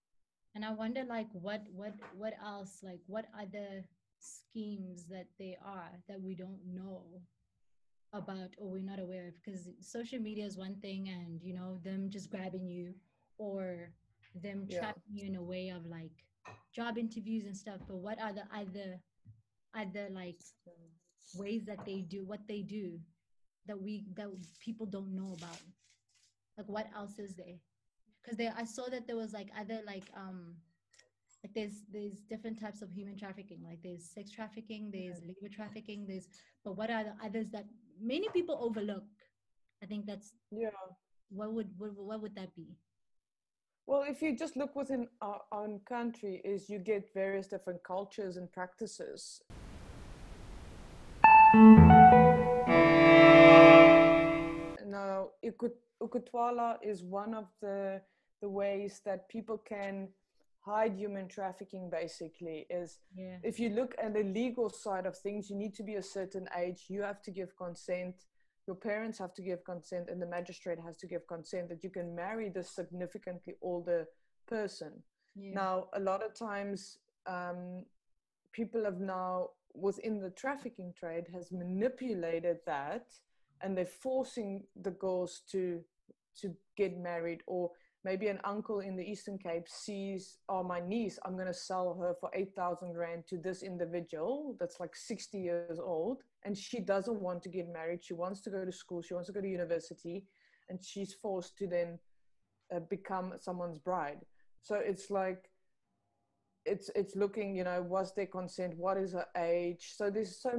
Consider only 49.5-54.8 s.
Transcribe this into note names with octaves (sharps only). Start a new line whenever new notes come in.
A5
A3
E2
F#5
B4
D3 E3